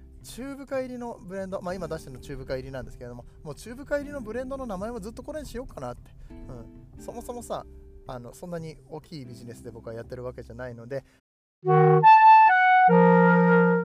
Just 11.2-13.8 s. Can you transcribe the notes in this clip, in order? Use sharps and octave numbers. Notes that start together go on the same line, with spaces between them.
D#3 F#4
A5
F#5
F3 A#4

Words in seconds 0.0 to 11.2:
中深入りのブレンド、まあ、今出してるの中深入りなんですけれどももう中深入りのブレンドの名前もずっとこれにしようかなって、うん、そもそもさあのそんなに大きいビジネスで僕はやってるわけじゃないので